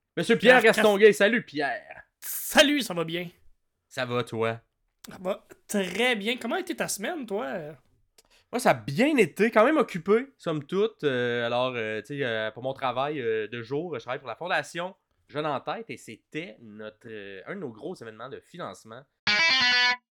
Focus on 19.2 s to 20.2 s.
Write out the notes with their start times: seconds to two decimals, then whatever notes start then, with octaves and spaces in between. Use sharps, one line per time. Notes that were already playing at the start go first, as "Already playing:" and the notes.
19.28 G#3
19.39 E4
19.50 C4
19.61 B3
19.73 B3